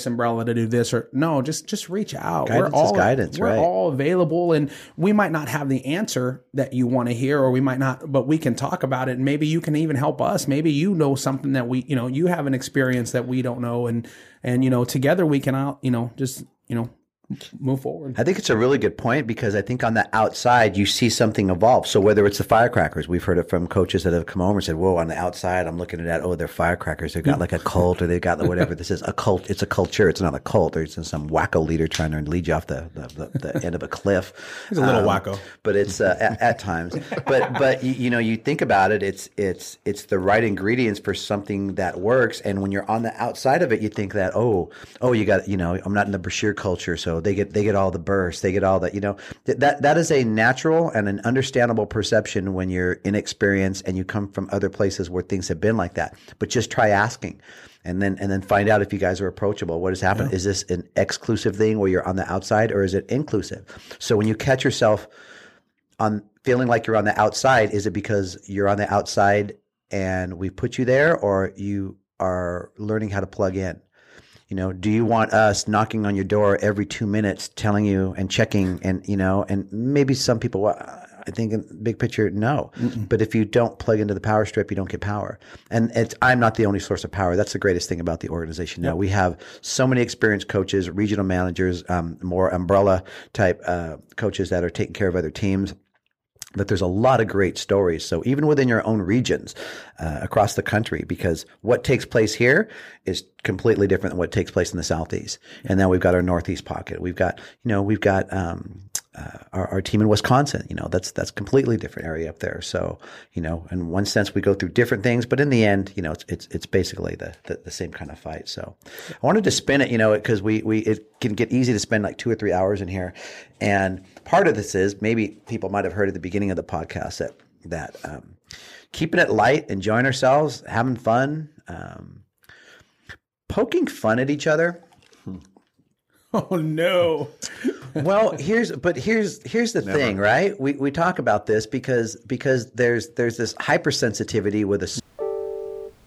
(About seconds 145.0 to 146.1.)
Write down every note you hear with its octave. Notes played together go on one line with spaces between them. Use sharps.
G4 A4 D5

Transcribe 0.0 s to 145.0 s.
umbrella to do this," or no, just just reach out. Guidance is guidance, we're right. all available, and we might not have the answer that you want to hear, or we might not, but we can talk about it. And maybe you can even help us. Maybe you know something that we, you know, you have an experience that we don't know, and and you know, together we can out, you know, just you know, move forward. I think it's a really good point because I think on the outside you see something evolve. So whether it's the firecrackers, we've heard it from coaches that have come over and said, "Whoa!" On the outside, I'm looking at that. Oh, they're firecrackers. They've got like a cult, or they've got the whatever this is. A cult. It's a culture. It's not a cult. There's some wacko leader trying to lead you off the the, the, the end of a cliff. He's a little wacko. but it's uh, at, at times. But but you, you know you think about it, it's it's it's the right ingredients for something that works. And when you're on the outside of it, you think that oh oh you got you know I'm not in the Brashear culture, so they get they get all the bursts, they get all that. You know Th- that that is a natural and an understandable perception when you're inexperienced and you come from other places where things have been like that. But just try asking. And then, and then find out if you guys are approachable. What has happened? Is this an exclusive thing where you're on the outside, or is it inclusive? So when you catch yourself on feeling like you're on the outside is it because you're on the outside and we put you there or you are learning how to plug in you know do you want us knocking on your door every two minutes telling you and checking and you know and maybe some people well, i think in big picture no. But if you don't plug into the power strip you don't get power. And it's i'm not the only source of power. That's the greatest thing about the organization. Now we have so many experienced coaches regional managers um, more umbrella type uh, coaches that are taking care of other teams but there's a lot of great stories. So even within your own regions uh, across the country, because what takes place here is completely different than what takes place in the southeast. And then we've got our northeast pocket. We've got, you know, we've got um, uh, our, our team in Wisconsin. You know, that's that's completely different area up there. So you know, in one sense, we go through different things, but in the end, you know, it's it's it's basically the the, the same kind of fight. So I wanted to spin it, you know, because we we it can get easy to spend like two or three hours in here, and part of this is maybe people might have heard at the beginning of the podcast that that um, keeping it light, enjoying ourselves, having fun, um, poking fun at each other. Oh no! well, here's but here's here's the thing, right? We we talk about this because because there's there's this hypersensitivity with a hmm.